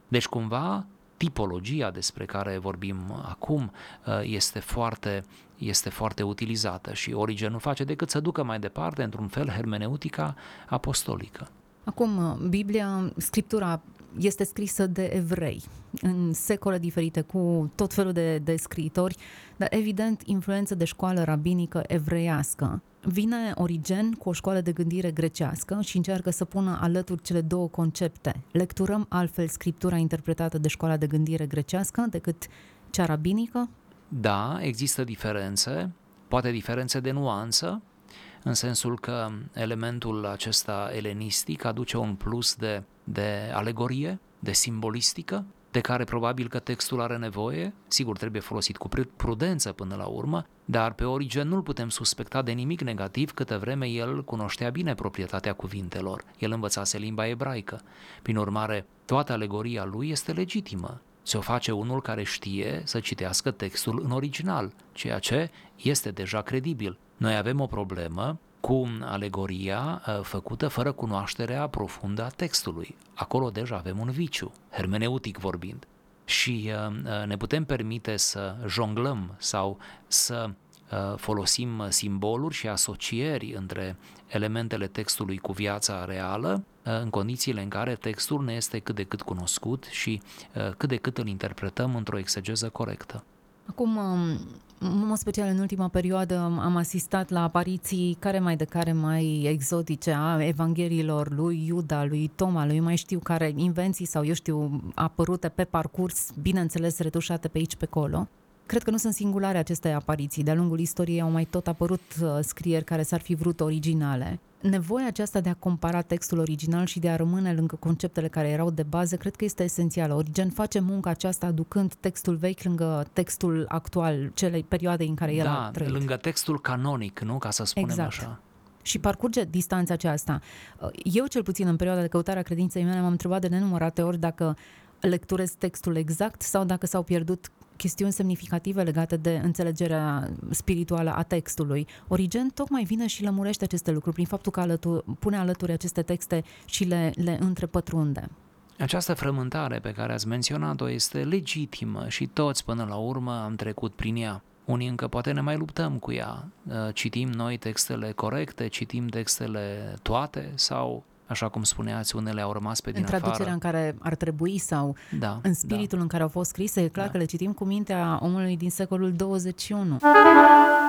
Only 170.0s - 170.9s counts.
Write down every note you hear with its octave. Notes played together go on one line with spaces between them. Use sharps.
D4
G#4
E4
D4